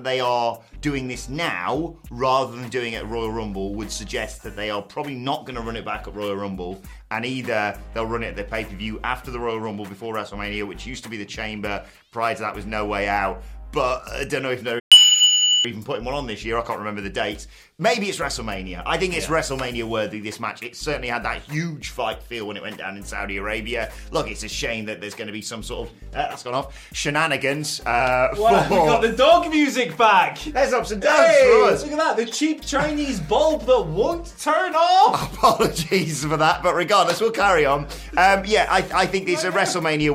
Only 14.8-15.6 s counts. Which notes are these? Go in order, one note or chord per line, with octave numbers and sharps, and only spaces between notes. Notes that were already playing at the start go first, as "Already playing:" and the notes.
F#7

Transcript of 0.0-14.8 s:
they are doing this now rather than doing it at Royal Rumble would suggest that they are probably not going to run it back at Royal Rumble. And either they'll run it at the pay per view after the Royal Rumble before WrestleMania, which used to be the Chamber. Prior to that was No Way Out. But I don't know if they're